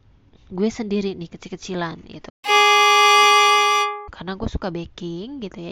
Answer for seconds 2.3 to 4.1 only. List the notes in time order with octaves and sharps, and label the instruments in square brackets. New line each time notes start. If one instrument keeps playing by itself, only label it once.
[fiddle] G#4 D6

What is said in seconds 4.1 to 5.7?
Karena gue suka baking gitu ya.